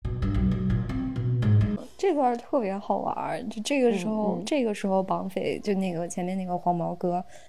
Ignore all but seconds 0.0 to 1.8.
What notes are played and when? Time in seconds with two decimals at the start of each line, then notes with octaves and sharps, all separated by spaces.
0.05 B2
0.22 G2
0.34 B1
0.51 B1
0.70 A#2
0.89 C4
1.16 B2
1.42 G#2
1.61 G#3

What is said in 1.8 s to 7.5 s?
嗯，这段特别好玩。就这个时候，这个时候绑匪就那个前面那个黄毛哥